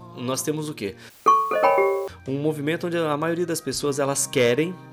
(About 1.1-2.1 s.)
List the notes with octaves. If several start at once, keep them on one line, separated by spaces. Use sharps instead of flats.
A4 C#6
A4 C5 D#5
A#4 C#5 G5 G#5 B5
G4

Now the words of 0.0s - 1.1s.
nós temos o que?